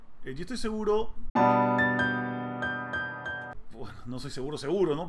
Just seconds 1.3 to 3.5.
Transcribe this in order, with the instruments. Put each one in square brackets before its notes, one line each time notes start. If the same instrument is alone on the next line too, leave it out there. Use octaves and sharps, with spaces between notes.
[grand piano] B2 G3 B3 D4 A5
A6
G6
G6
G6
G6